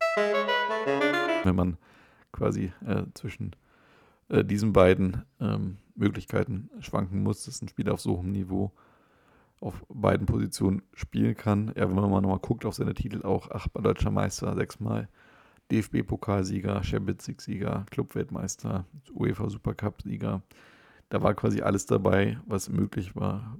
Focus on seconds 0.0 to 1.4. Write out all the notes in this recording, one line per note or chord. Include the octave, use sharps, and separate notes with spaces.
E5
G#3
C#5
B4
A3
C#3
D4
F4
E4